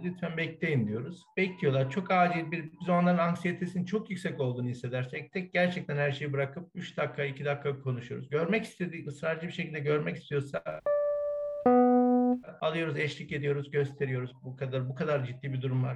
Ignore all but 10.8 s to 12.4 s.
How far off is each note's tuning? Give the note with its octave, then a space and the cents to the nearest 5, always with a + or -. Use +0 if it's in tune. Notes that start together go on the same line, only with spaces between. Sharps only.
D5 -10
B3 +5